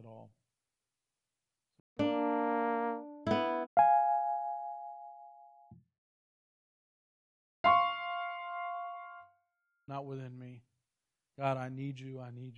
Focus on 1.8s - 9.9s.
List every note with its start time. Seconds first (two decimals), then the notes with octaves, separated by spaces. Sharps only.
1.99 A#3 D4
3.27 B3 E4
3.77 F5 G#5
7.64 F5 C6 C#6